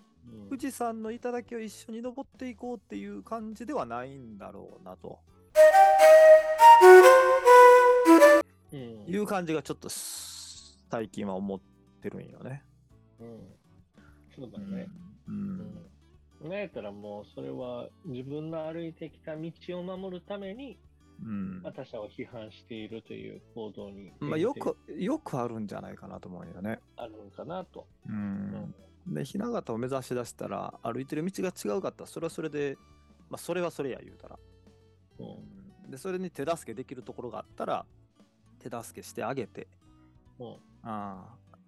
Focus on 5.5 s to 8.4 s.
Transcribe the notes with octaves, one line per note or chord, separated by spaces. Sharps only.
D#5
G5
D#5
A#5
F#4
C5
B4
E4
D5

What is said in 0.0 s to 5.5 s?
うん。富士山の頂を一緒に登っていこうっていう感じではないんだろうなと。